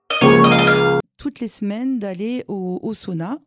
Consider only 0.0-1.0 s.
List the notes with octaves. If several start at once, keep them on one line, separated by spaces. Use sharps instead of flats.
D#5
C#2 C#3 F3 A#3 C#5
D#5
F5
D#5
F5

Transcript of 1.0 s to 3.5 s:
toutes les semaines d'aller au, sauna.